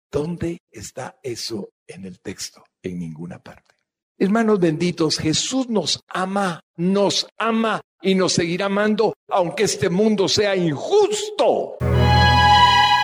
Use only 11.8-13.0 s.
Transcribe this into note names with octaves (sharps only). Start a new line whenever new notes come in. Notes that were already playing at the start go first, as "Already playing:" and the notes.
Already playing: E2 B2 F#3
G#5 B5